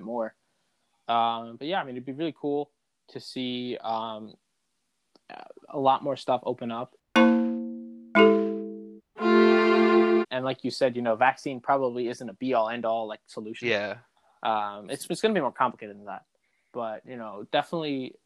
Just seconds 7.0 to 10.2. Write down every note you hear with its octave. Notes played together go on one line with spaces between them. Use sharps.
A#3 E4 C5 A5 C#6
G#3 E4 G4 A4
A3 F4 G4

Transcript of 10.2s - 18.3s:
And like you said, you know, vaccine probably isn't a be all end all like solution. Yeah. Um, it's it's going to be more complicated than that. But you know, definitely,